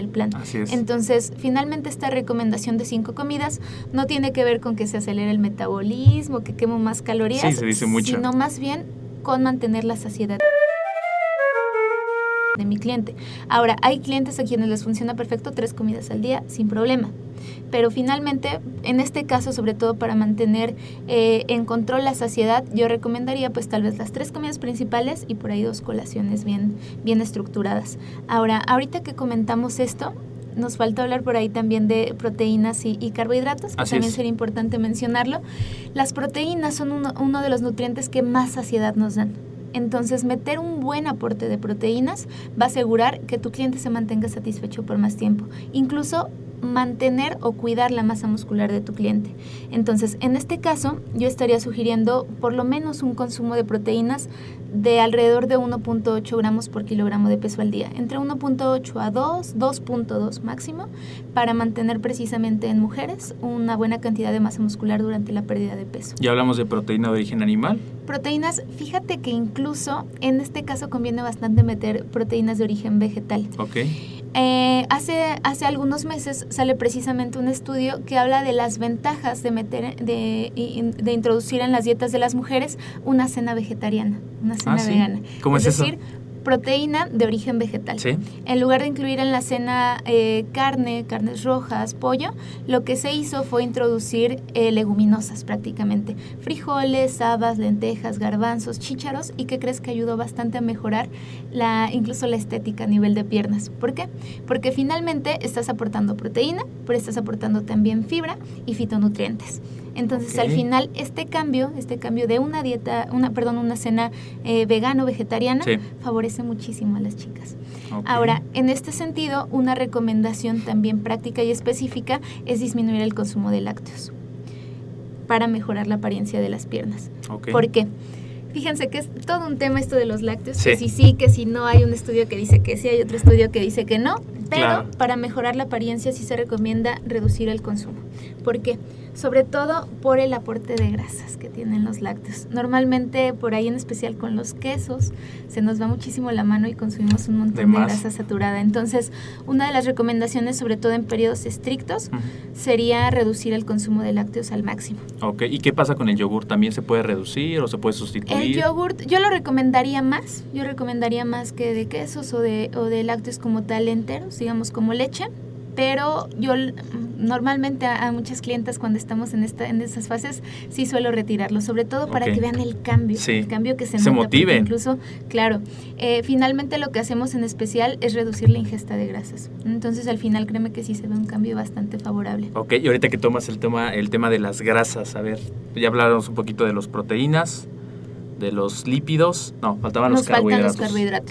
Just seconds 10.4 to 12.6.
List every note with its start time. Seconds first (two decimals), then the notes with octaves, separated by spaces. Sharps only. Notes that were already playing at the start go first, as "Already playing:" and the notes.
Already playing: D5
10.67 E5
10.84 G5
10.94 E5
11.02 F5
11.20 E5
11.38 C#5
11.54 A#4
11.72 A4
11.89 A#4
12.07 A#4